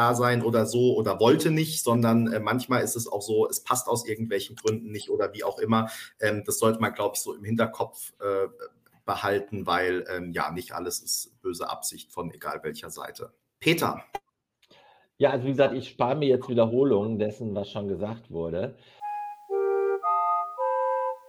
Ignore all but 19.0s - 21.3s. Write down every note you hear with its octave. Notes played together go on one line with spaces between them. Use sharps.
G#5
G4 A#4 G5
F5 A5 D#6
C5 A5 B5